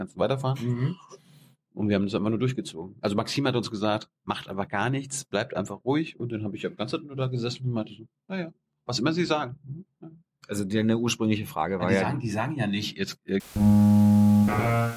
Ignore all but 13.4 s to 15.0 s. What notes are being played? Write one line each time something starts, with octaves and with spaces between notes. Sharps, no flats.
G#2
G#2
A#2